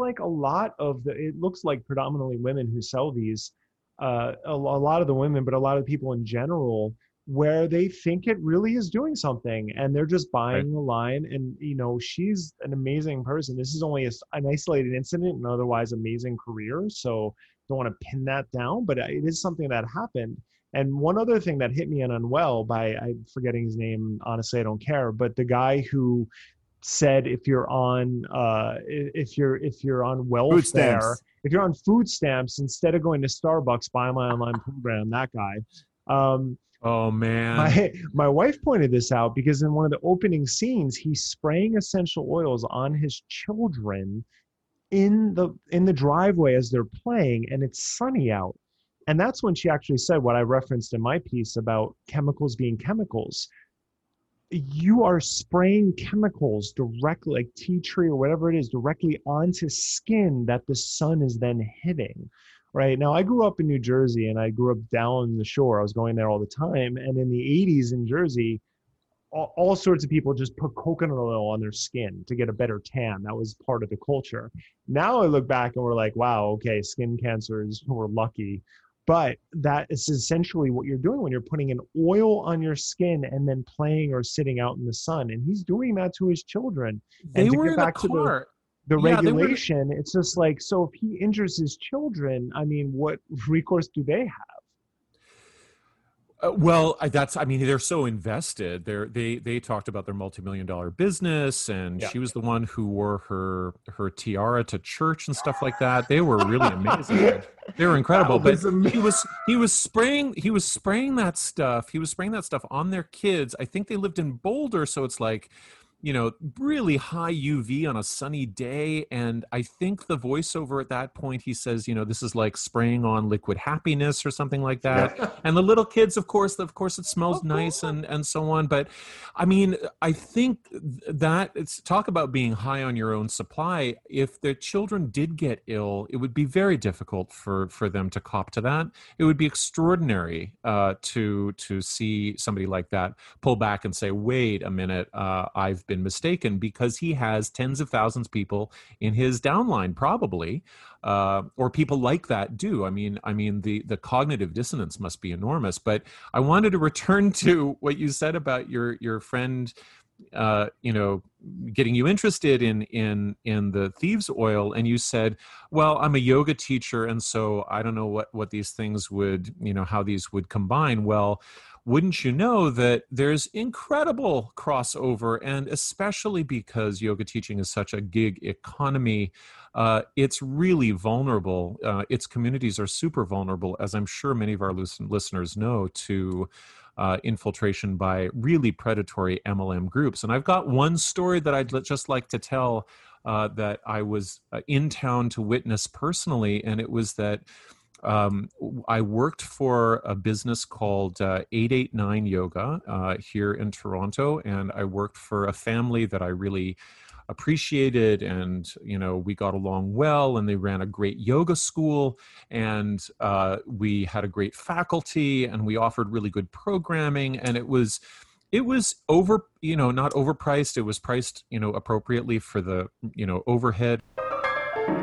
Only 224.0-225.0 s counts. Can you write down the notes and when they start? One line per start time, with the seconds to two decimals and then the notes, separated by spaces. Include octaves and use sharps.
224.18 C5 D#5 D#6
224.31 C#5 D6 E6
224.44 C5 C6 D6 G6 G#6 C7
224.56 D5
224.73 A4 F5
224.88 D#3 F3 F#3 D#4 F4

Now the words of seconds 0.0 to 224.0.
like a lot of the, it looks like predominantly women who sell these, uh, a, a lot of the women, but a lot of people in general, where they think it really is doing something and they're just buying right. the line. And, you know, she's an amazing person. This is only a, an isolated incident and otherwise amazing career. So don't want to pin that down, but it is something that happened. And one other thing that hit me in Unwell by I'm forgetting his name, honestly, I don't care, but the guy who said if you're on uh, if you're if you're on welfare, if you're on food stamps, instead of going to Starbucks, buy my online program. That guy. Um, oh man, my my wife pointed this out because in one of the opening scenes, he's spraying essential oils on his children in the in the driveway as they're playing, and it's sunny out and that's when she actually said what I referenced in my piece about chemicals being chemicals. You are spraying chemicals directly, like tea tree or whatever it is, directly onto skin that the sun is then hitting. Right now, I grew up in New Jersey and I grew up down the shore. I was going there all the time. And in the 80s in Jersey, all, all sorts of people just put coconut oil on their skin to get a better tan. That was part of the culture. Now I look back and we're like, wow, okay, skin cancers, we're lucky but that is essentially what you're doing when you're putting an oil on your skin and then playing or sitting out in the sun. And he's doing that to his children. They and were in back the car. the, the yeah, regulation were... it's just like so if he injures his children i mean what recourse do they have uh, well, I, that's I mean they're so invested. They're, they they talked about their multi-million dollar business and yeah. she was the one who wore her her tiara to church and stuff like that. They were really amazing. they were incredible. But he was he was spraying he was spraying that stuff. He was spraying that stuff on their kids. I think they lived in Boulder so it's like you know, really high UV on a sunny day. And I think the voiceover at that point, he says, you know, this is like spraying on liquid happiness or something like that. and the little kids, of course, of course, it smells oh, nice and, and so on. But I mean, I think that it's talk about being high on your own supply. If the children did get ill, it would be very difficult for, for them to cop to that. It would be extraordinary uh, to, to see somebody like that pull back and say, wait a minute, uh, I've been been mistaken because he has tens of thousands of people in his downline, probably, uh, or people like that do. I mean, I mean the the cognitive dissonance must be enormous. But I wanted to return to what you said about your your friend uh, you know getting you interested in in in the thieves oil and you said well i'm a yoga teacher and so i don't know what what these things would you know how these would combine well wouldn't you know that there's incredible crossover and especially because yoga teaching is such a gig economy uh, it's really vulnerable uh, its communities are super vulnerable as i'm sure many of our listeners know to uh, infiltration by really predatory mlm groups. And i've got one story that i'd just like to tell uh, that i was uh, in town to witness personally and it was that um, I worked for a business called uh, 889 Yoga uh, here in Toronto, and I worked for a family that I really appreciated and you know we got along well and they ran a great yoga school and uh, we had a great faculty and we offered really good programming and it was it was over you know not overpriced. It was priced you know appropriately for the you know overhead